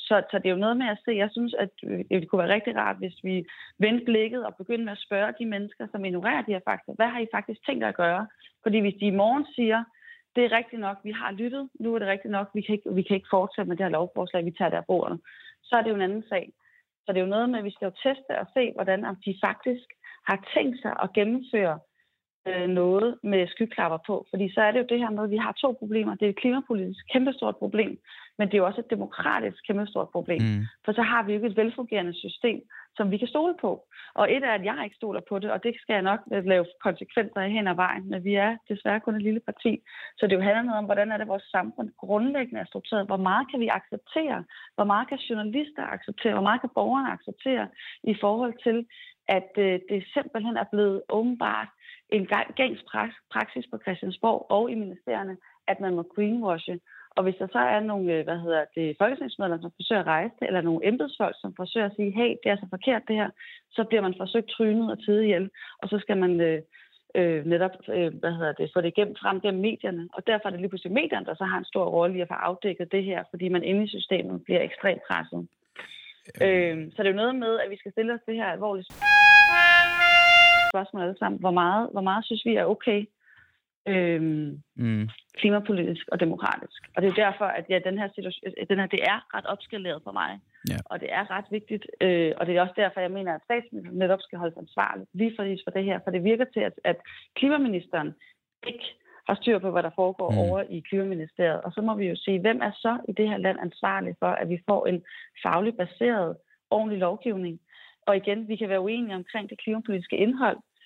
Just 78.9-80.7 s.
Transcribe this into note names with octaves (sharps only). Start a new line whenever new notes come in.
G#5
F4
F5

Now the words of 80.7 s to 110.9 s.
spørgsmål alle sammen. Hvor meget, hvor meget synes vi er okay øhm, mm. klimapolitisk og demokratisk. Og det er derfor, at ja, den her situation, den her, det er ret opskaleret for mig. Ja. Og det er ret vigtigt, øh, og det er også derfor, jeg mener, at statsministeren netop skal holde ansvarlig lige for, for det her, for det virker til, at, at klimaministeren ikke har styr på, hvad der foregår mm. over i Klimaministeriet. Og så må vi jo se, hvem er så i det her land ansvarlig for, at vi får en fagligt baseret, ordentlig lovgivning. Og igen, vi kan være uenige omkring det klimapolitiske indhold,